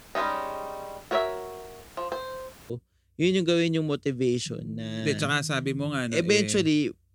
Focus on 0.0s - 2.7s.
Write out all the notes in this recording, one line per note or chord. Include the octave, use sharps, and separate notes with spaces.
G3 G#3 B3 C#4 D#4
F#4 A#4 C#5 D5 E5
F3
C5